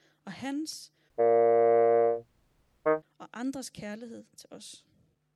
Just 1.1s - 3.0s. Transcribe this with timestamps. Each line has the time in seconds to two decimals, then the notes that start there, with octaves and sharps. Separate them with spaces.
1.19 A#2
2.86 D#3